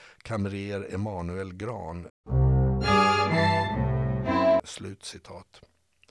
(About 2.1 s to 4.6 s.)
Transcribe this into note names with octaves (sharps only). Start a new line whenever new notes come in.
C2
G2 G#4 D5 G#5 F6
G2 E3 A5 C7
C2 A2
F#2 C4 E4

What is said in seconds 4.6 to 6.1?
Slut citat.